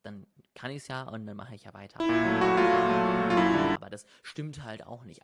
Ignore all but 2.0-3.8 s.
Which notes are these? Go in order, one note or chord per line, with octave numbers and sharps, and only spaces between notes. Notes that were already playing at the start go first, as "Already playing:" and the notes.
Already playing: E4
A#2
F#3 A3
A#2 F#4
F#3 A3 F4
A#2
F#3 A3
A#2
F#3 A3
F4
F#2 E4
D3 G3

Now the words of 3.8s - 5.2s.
Aber das stimmt halt auch nicht.